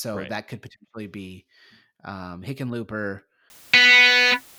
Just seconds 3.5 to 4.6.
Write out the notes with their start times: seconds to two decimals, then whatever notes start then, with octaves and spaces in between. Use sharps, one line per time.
3.74 B3